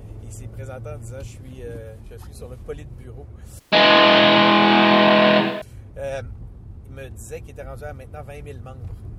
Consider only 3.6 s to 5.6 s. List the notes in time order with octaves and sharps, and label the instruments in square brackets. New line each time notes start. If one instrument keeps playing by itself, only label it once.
[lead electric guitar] E3 G#3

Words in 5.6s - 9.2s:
Euh, il me disait qu'il était rendu à maintenant 20 000 membres.